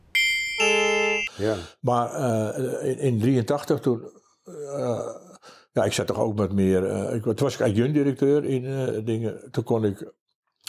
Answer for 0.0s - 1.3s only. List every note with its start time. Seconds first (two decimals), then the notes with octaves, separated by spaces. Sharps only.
0.15 C7 D7 G7
0.60 G#3 A4 E7 F7